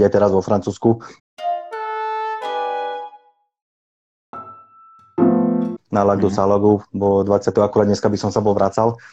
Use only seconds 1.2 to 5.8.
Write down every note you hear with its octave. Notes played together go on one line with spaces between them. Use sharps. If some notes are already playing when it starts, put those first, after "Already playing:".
F4 D#5
A4 F#6
D4 G4 B4 D#5 G#5
E6
F3 A3 B3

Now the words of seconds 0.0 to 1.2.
aj teraz vo Francúzsku